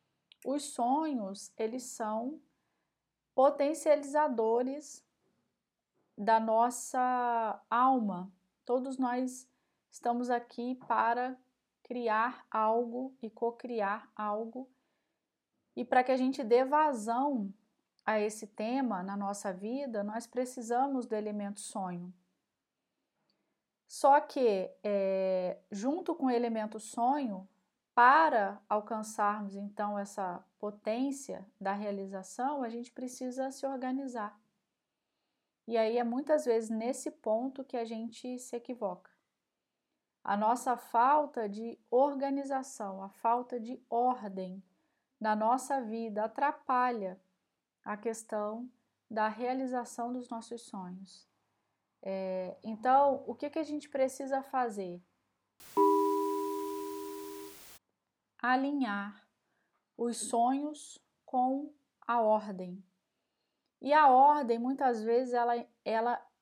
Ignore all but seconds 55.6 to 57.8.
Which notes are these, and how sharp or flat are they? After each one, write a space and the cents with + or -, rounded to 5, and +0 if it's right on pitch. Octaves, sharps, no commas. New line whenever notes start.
D#4 +25 G4 +35 B5 -5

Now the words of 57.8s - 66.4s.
Alinhar os sonhos com a ordem. E a ordem, muitas vezes, ela, ela